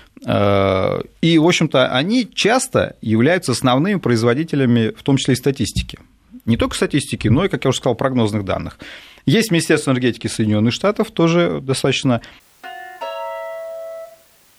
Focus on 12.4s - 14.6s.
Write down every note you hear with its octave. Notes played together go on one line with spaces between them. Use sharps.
F4 F#4
C#5 E5 A#5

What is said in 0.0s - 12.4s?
и, в общем-то, они часто являются основными производителями, в том числе и статистики. Не только статистики, но и, как я уже сказал, прогнозных данных. Есть Министерство энергетики Соединенных Штатов, тоже достаточно